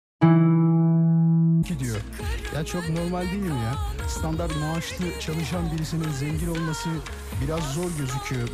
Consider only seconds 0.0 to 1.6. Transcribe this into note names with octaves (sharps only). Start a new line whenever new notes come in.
E3 E4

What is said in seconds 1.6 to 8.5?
ki diyor. Ya çok normal değil mi ya? Standart maaşlı çalışan birisinin zengin olması biraz zor gözüküyor.